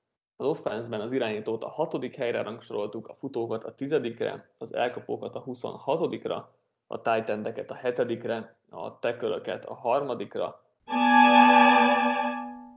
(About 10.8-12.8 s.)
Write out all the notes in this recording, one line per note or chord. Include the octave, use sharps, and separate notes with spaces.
B3 D5 G#5 A5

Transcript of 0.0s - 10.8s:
Az offense-ben az irányítót a hatodik helyre rangsoroltuk, a futókat a tizedikre, az elkapókat a 26-ra, a tight a hetedikre, a tekölöket a harmadikra,